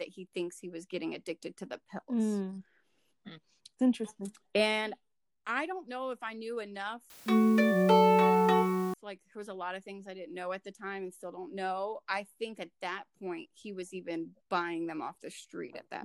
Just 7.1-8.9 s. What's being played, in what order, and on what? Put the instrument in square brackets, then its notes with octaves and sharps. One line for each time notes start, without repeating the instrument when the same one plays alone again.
[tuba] A3 [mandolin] F#4
[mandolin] D5
[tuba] F#3
[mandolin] A4
F#4
F#4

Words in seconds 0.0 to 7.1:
that he thinks he was getting addicted to the pills. Mm. It's interesting. And I don't know if I knew enough.